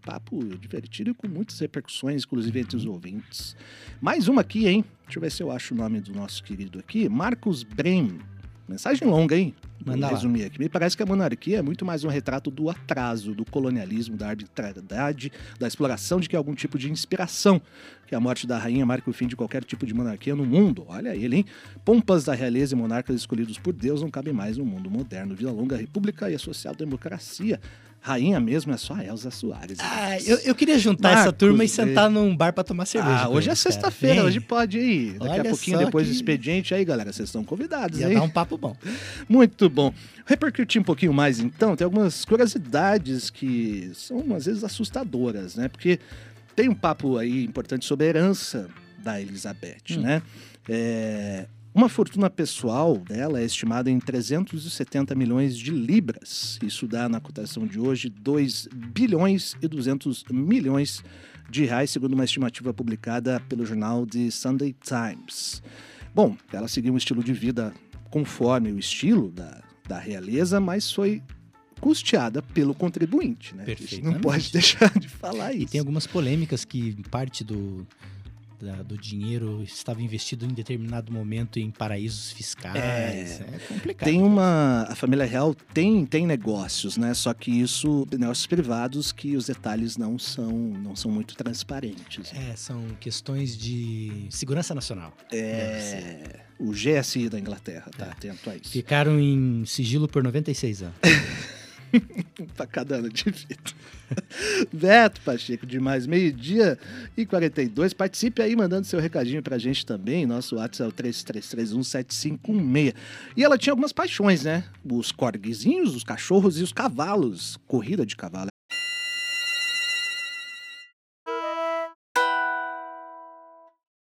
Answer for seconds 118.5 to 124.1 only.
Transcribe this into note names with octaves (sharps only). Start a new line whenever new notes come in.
F6 B6
E4 A#4
D#5
E5
E4 B4 F#5 G5